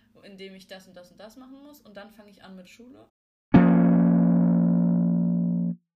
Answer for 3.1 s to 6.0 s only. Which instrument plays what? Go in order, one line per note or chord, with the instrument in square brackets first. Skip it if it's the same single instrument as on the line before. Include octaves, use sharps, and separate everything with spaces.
[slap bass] F3 A#3 C#4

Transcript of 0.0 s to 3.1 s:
in dem ich das und das und das machen muss und dann fange ich an mit Schule.